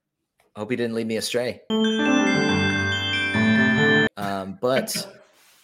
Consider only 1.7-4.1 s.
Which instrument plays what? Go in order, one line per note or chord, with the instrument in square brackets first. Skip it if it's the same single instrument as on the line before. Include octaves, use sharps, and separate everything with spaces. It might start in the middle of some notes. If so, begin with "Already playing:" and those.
Already playing: [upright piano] A3 [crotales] G7
[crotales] G6
[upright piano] D4
[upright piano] C4 [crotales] E7
[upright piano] G3
[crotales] C7
[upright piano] D3
[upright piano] G2 [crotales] G6
[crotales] G6
G7
D7
[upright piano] A2 [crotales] A6
[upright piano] C3 [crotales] A6
[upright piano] D3 [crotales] G7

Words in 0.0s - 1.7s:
I hope he didn't lead me astray.